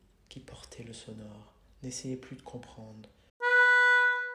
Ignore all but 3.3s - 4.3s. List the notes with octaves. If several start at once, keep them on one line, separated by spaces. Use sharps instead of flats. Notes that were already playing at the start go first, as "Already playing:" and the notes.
B4